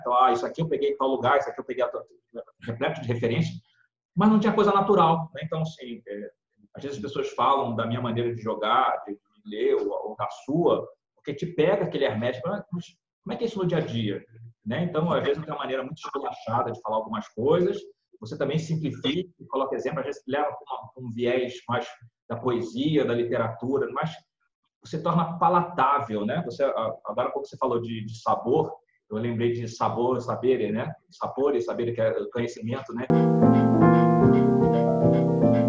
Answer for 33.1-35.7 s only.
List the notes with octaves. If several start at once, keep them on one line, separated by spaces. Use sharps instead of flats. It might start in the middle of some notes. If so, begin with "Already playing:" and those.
Already playing: E3 A#3 G4
A#2 A3 C4
E4
E3 A#3 F4
C3 G3 A#3 G4
G4
G4
E3 A#3 A#4
D5
E5
C3 E3 A#3 D5
A#4
A#2 A3 C4 D5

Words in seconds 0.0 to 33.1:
Então, ah, isso aqui eu peguei em tal lugar, isso aqui eu peguei repleto de referência, mas não tinha coisa natural, né? Então, assim, é, às vezes as pessoas falam da minha maneira de jogar, de, ler ou, ou, da sua, porque te pega aquele hermético, mas como é que é isso no dia a dia? Né? Então, às vezes, tem uma maneira muito esculachada de falar algumas coisas. Você também simplifica, coloca exemplo, às vezes leva para um viés mais da poesia, da literatura, mas você torna palatável, né? Você agora quando você falou de, de sabor, eu lembrei de sabor, saber, né? Sabor e saber que é conhecimento, né?